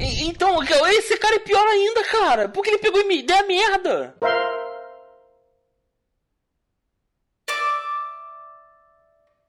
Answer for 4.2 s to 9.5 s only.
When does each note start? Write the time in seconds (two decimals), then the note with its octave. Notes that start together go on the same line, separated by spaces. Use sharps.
4.22 A#4 C5 E5 F5 C6
7.48 D5 E5 D6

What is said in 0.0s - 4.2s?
Então, esse cara é pior ainda, cara. Porque ele pegou e me deu a merda.